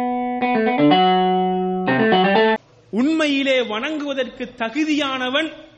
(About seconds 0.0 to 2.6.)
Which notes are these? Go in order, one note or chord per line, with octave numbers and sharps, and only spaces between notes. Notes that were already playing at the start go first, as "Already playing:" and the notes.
Already playing: B3
B3
A3
B3
D3 D4
F#3 F#4
C3 C4
A3
F#3 F#4
G3 G4
A3 A4